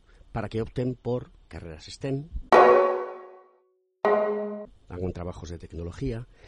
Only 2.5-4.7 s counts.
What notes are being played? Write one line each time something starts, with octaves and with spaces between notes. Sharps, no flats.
F#4 B4 C#5
G#3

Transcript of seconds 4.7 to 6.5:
hagan trabajos de tecnología